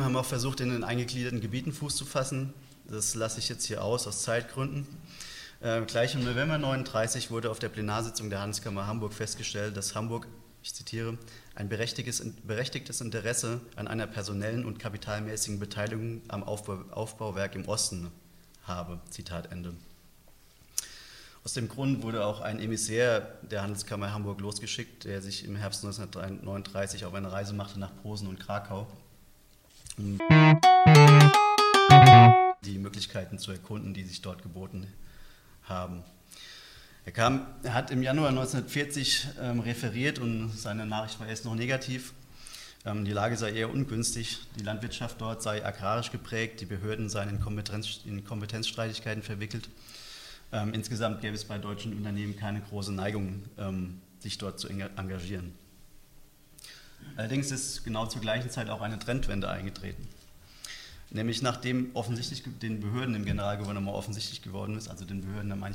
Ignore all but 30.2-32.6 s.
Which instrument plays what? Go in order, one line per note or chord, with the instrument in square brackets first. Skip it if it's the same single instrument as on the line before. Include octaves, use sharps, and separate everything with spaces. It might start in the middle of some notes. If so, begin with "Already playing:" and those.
Already playing: [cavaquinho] E4
[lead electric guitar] D#3
[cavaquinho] F#4
[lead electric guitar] D#3
[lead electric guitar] D3 [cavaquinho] A4
[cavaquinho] G#4
G4
G#4
G#4
G4
[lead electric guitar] C#3 [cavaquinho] F#4
[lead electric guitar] C3
[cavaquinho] F#4
[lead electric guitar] A#2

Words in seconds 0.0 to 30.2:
haben auch versucht, in den eingegliederten Gebieten Fuß zu fassen. Das lasse ich jetzt hier aus, aus Zeitgründen. Äh, gleich im November 1939 wurde auf der Plenarsitzung der Handelskammer Hamburg festgestellt, dass Hamburg, ich zitiere, ein berechtigtes, berechtigtes Interesse an einer personellen und kapitalmäßigen Beteiligung am Aufbau, Aufbauwerk im Osten habe. Zitat Ende. Aus dem Grund wurde auch ein Emissär der Handelskammer Hamburg losgeschickt, der sich im Herbst 1939 auf eine Reise machte nach Posen und Krakau, um